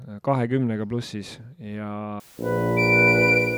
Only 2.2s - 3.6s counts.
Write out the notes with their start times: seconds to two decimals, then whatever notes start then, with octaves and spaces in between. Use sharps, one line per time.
2.39 A#1 B4
2.77 D7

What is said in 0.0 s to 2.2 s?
kahekümnega plussis ja